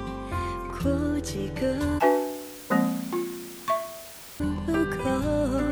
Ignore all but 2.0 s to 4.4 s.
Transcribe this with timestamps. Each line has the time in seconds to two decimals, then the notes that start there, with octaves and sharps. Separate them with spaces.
2.01 D4 F#4 B4 E5 G#5 A5
2.70 F3 G#3 A#3 C4
3.13 F4
3.68 E5 C#6